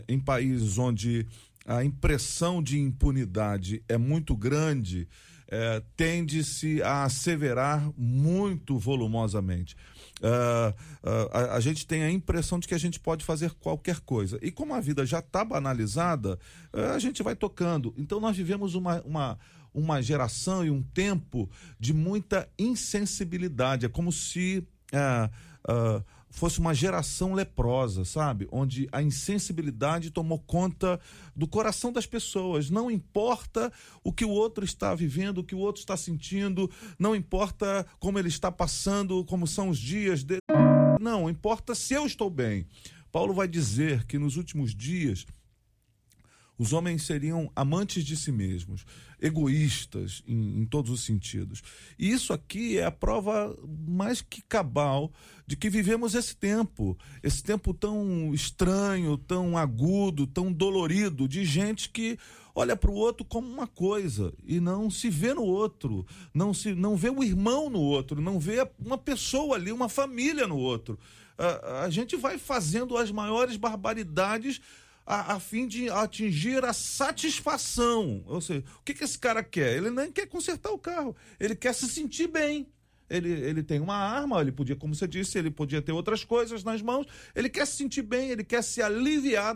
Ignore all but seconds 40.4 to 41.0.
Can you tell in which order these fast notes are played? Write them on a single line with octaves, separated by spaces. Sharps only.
D#4 D3 B3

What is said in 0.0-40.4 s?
em países onde a impressão de impunidade é muito grande, uh, tende-se a asseverar muito volumosamente. A, a, gente tem a impressão de que a gente pode fazer qualquer coisa. E como a vida já está banalizada, a gente vai tocando. Então nós vivemos uma, uma uma geração e um tempo de muita insensibilidade. É como se uh, uh, fosse uma geração leprosa, sabe? Onde a insensibilidade tomou conta do coração das pessoas. Não importa o que o outro está vivendo, o que o outro está sentindo, não importa como ele está passando, como são os dias. De...